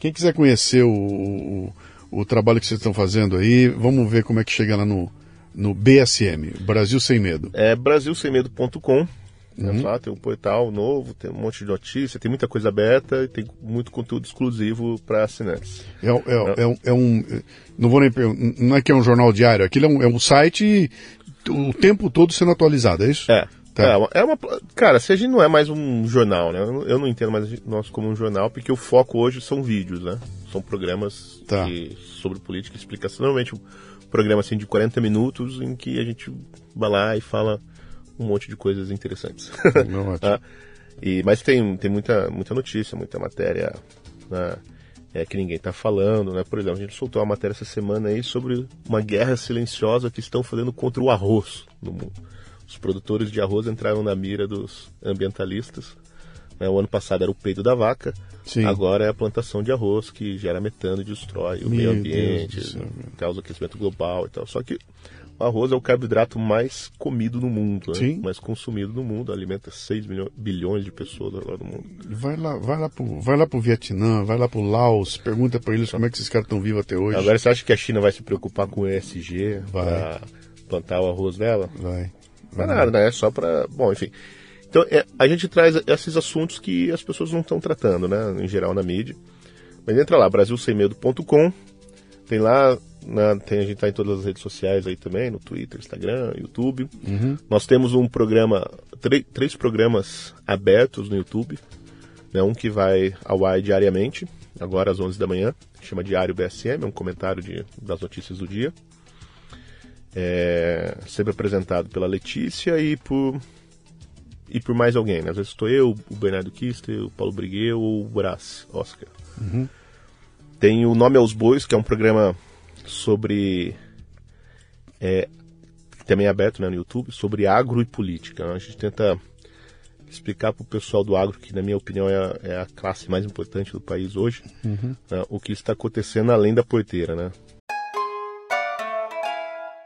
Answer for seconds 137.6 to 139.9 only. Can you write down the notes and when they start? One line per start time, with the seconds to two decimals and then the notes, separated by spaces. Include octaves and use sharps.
137.69 G#5
137.94 G#4 C6
138.50 D5 F5 F#5 B5
138.79 A3
139.11 E4
139.23 E4 F5 G#5